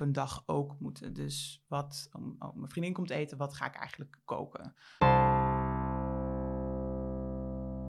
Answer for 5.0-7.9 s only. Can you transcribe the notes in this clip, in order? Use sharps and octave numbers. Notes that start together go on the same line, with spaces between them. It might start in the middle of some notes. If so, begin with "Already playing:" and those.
C2 A5 C6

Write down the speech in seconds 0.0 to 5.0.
een dag ook moeten. Dus wat, om, oh, mijn vriendin komt eten, wat ga ik eigenlijk koken?